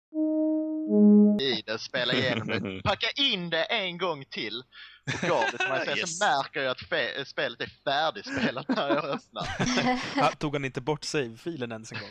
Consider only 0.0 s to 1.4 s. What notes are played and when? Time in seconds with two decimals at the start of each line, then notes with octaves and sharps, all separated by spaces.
0.15 D#4
0.89 G#3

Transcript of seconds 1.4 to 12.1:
i det, spelade igenom det, packa in det en gång till och gav det till mig. Sen Yes. så märker jag att spelet är färdigspelat när jag öppnar. Ah, tog han inte bort save-filen ens en gång?